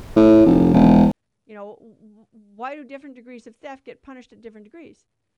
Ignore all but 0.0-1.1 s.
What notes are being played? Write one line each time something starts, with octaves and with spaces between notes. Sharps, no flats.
A2
F1
E1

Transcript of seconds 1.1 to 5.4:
You know, w- why do different degrees of theft get punished at different degrees?